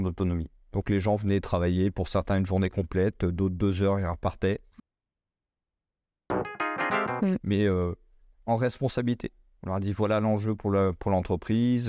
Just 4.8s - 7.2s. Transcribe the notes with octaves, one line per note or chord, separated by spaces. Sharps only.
B1 G2 B2
G#4
D#4 F4 G#4
C4 D4 D#4 F4 G#4 D#5
G#3 C4 G4 A4 E5 F5
B2 C4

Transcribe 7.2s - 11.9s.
mais euh, en responsabilité. On leur a dit voilà l'enjeu pour l'entreprise.